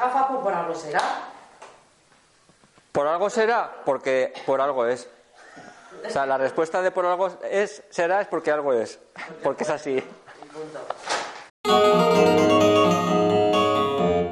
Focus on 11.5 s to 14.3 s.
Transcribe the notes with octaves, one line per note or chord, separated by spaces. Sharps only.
G#4
G#3 F#4
G#4
F3
A#4
A#4
G#2 C5
A#4
G#2 C5
C#5
G#3 D#5
C#5
F3
D#5
G#2
G#2
G#3 C#5
C#3
F2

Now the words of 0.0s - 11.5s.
gafa, pues por algo será. por algo será, porque por algo es. O sea, la respuesta de por algo es será es porque algo es, porque es así.